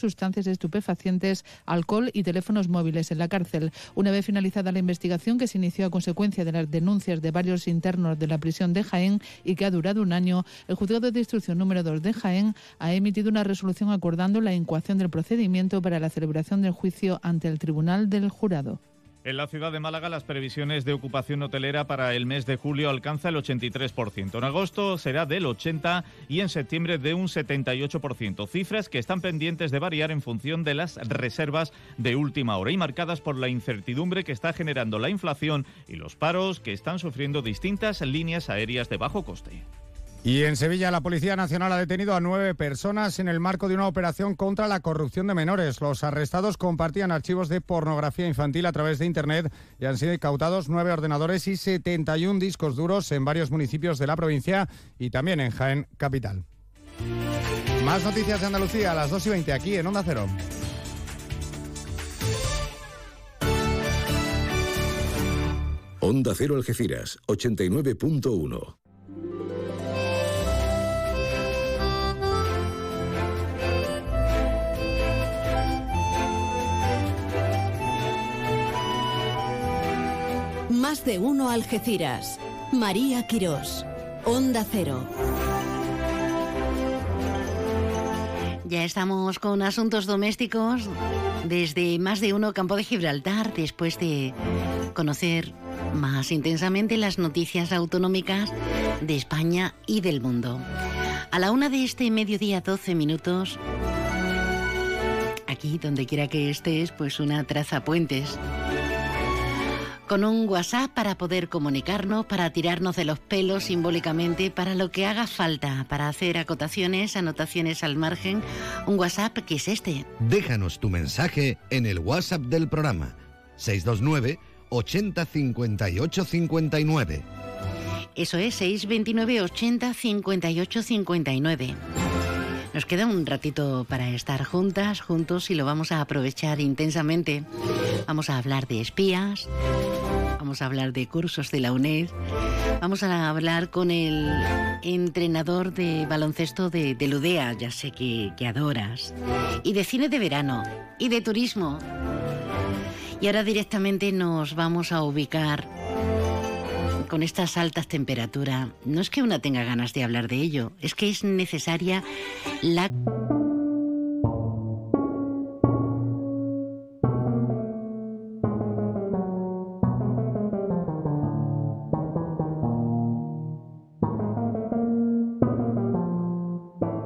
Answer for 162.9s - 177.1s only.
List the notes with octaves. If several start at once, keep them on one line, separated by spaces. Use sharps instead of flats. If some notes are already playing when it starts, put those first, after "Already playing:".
Already playing: B2
A3
D4
A2
C#4
A#2 C#4
B2 A3
A#3
A3
A2 G#3
G#3
G#3
G3
F#3
B2 F#3
G#3
A3
G#3
G3
F3
D#3
D3
A2
D#3
E3
D#3
A#2
A2 D#3
G#3
A#3
A3
A#3
A#2 B3
A#3
G3
F3
A2 E3